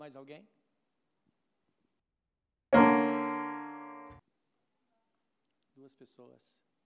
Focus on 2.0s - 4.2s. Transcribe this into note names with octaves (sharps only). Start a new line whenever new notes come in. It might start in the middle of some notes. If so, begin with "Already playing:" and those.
D3 A#3 C#4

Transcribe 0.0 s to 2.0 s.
Mais alguém?